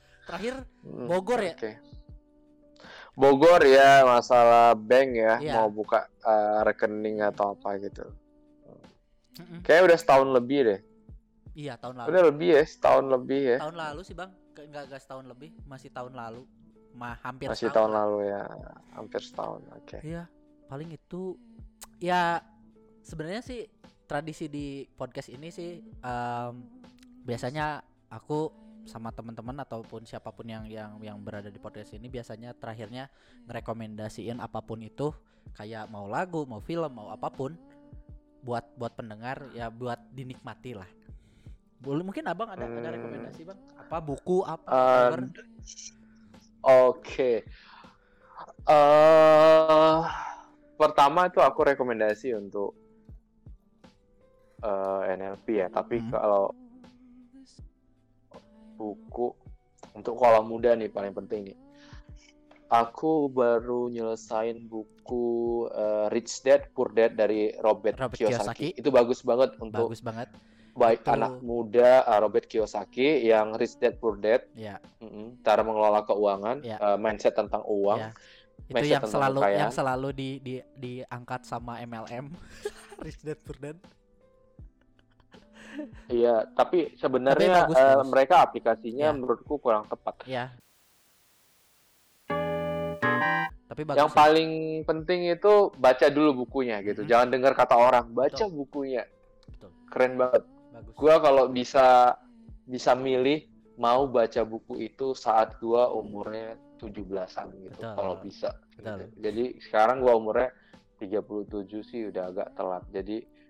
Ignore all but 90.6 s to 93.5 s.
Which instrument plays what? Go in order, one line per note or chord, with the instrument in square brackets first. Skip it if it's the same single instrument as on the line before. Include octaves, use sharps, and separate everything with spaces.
[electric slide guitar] E2 D4 G#4 [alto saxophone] D5
[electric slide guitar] B2 B3 [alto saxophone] D4 [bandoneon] G#4 A4 [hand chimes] C6 G#6 A#6
[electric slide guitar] D#3 E3 [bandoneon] G5 A#5 B5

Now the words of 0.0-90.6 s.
Terakhir Hmm, Bogor ya? Oke. Bogor ya masalah bank ya, Iya. mau buka uh, rekening atau apa gitu. Mm-mm. Kayaknya udah setahun lebih deh. Iya tahun lalu. Udah lebih ya, setahun lebih ya. Tahun lalu sih bang. Enggak enggak setahun lebih. Masih tahun lalu. Ma hampir Masih setahun tahun lalu ya, hampir setahun. Oke. Iya, paling itu ya sebenarnya sih tradisi di podcast ini sih em, biasanya aku sama teman-teman ataupun siapa pun yang yang yang berada di podcast ini biasanya terakhirnya ngerekomendasiin apa pun itu kayak mau lagu, mau film, mau apa pun buat buat pendengar ya buat dinikmati lah. Boleh mungkin abang ada ada Hmm. rekomendasi bang? Apa buku apa? Um? Oke. eh pertama itu aku rekomendasi untuk eh, NLP ya, tapi Hmm. kalau buku untuk kalau muda nih paling penting nih. aku baru nyelesain buku eh, Rich Dad Poor Dad dari Robert, Robert Kiyosaki. Kiyosaki. Itu bagus banget untuk Bagus banget. baik Itu- anak muda eh, Robert Kiyosaki yang Rich Dad Poor Dad, Ya, cara mengelola keuangan, Ya. eh, mindset tentang uang. ya. Itu mindset yang selalu kekayaan. yang selalu di di diangkat sama MLM. Rich Dad Poor Dad. Iya, tapi sebenarnya Tapi bagus, eh, bagus. mereka aplikasinya Ya. menurutku kurang tepat. Ya,